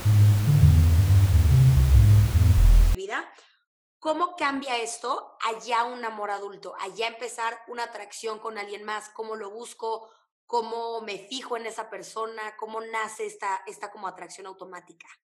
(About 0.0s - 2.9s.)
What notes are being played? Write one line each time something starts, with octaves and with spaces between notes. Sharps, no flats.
G#2
D3
E2
G2
D#2
C3
C2
G#2
E2
E1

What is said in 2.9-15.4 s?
vida. ¿Cómo cambia esto allá un amor adulto? Allá empezar una atracción con alguien más, cómo lo busco, cómo me fijo en esa persona, cómo nace esta, esta como atracción automática.